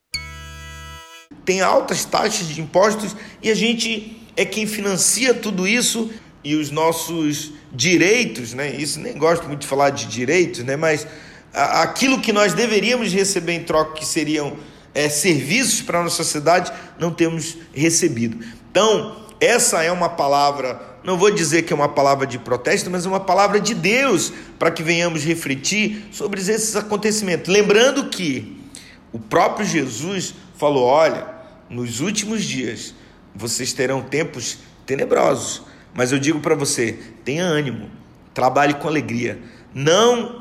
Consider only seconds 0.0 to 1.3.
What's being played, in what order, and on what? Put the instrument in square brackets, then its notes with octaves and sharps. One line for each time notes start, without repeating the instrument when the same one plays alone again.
[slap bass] D2 [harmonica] E4 B4 [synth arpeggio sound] C#7